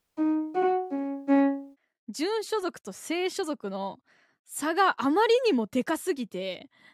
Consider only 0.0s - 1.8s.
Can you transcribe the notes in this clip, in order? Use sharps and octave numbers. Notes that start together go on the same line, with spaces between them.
D#4
F#4
C#4
C#4